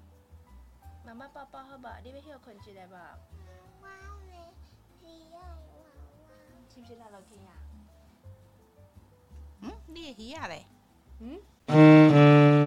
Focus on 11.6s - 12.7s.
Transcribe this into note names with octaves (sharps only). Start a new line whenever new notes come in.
D#3
D3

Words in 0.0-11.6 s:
妈妈抱抱好不好？你要休困起来不？我没需要娃娃。是不是那楼梯呀？嗯，你的鱼仔嘞？嗯，